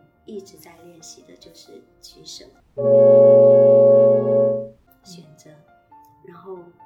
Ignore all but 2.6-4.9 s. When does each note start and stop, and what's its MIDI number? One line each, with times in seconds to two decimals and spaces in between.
2.79 4.71 47
2.79 4.71 57
2.79 4.71 68
2.79 4.71 73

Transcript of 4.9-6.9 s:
选择，然后